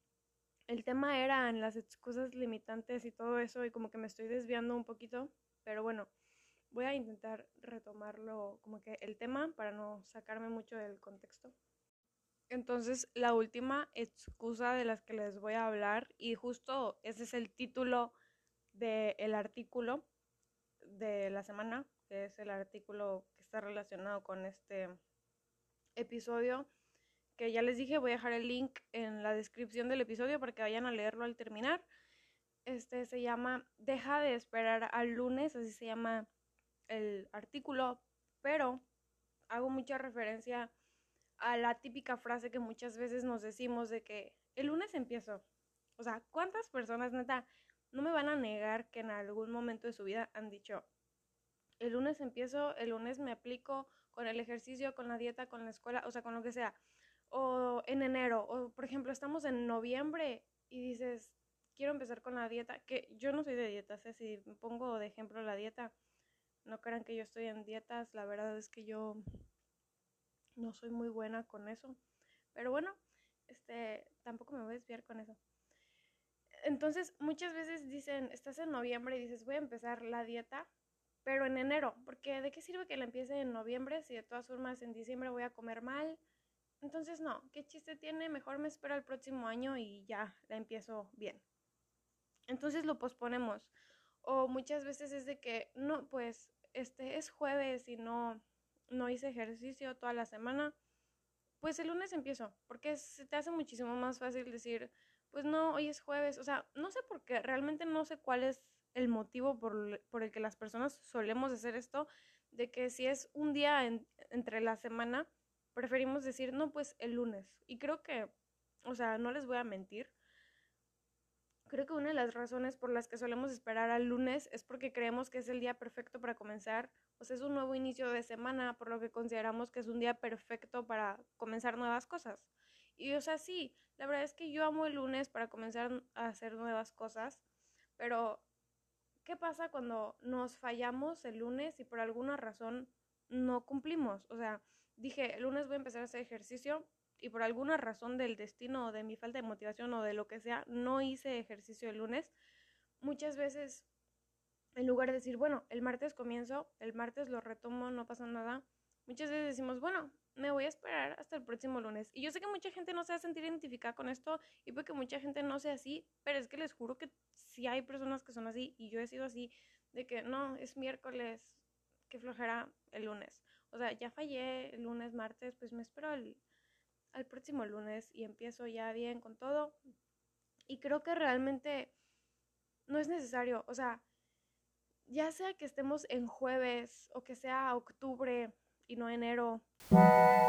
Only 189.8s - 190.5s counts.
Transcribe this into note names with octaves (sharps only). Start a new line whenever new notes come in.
F3 G3 B4 D#5 F#5 A5